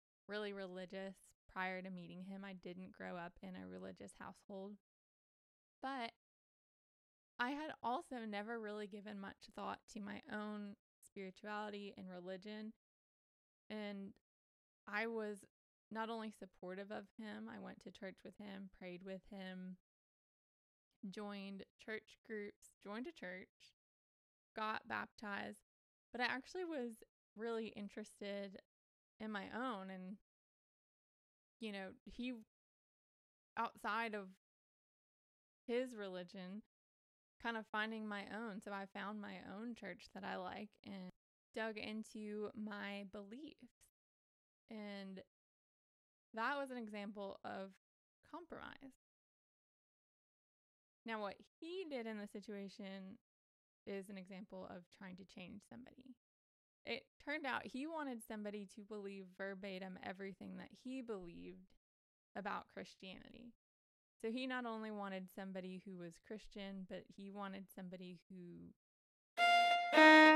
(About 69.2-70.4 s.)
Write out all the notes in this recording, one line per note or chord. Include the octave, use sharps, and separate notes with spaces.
F5
D#4